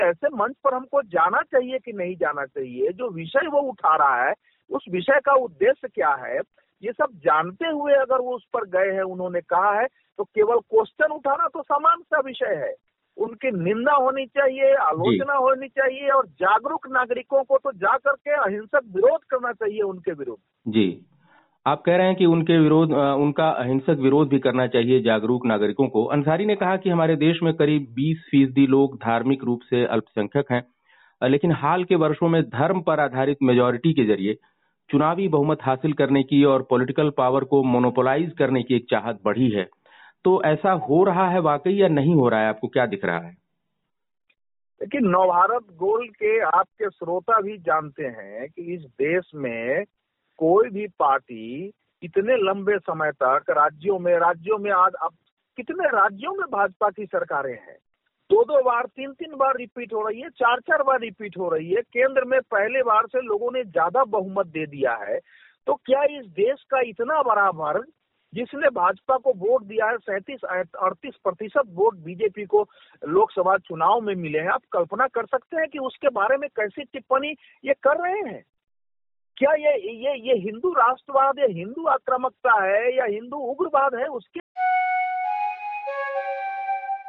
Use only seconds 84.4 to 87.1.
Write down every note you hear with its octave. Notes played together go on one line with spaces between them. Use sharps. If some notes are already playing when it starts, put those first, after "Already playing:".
F#5
G#5
C#5
G5